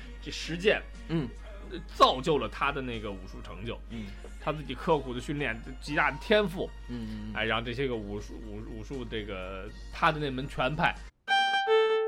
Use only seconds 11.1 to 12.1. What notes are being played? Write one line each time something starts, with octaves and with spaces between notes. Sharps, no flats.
G5
A4